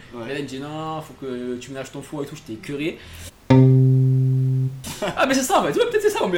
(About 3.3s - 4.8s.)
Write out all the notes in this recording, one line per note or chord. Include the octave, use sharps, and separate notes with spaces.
C3